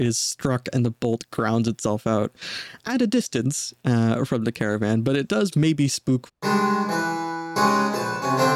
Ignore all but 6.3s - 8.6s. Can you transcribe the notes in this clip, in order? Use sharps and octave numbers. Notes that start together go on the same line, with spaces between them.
D#3 G3 G#3 D4
E3 B4
G3 G#3 C#4 D#4 B4 F#5
A#1 B4 A5
C3 C#4
D3 C4 D4 C5 E5 G5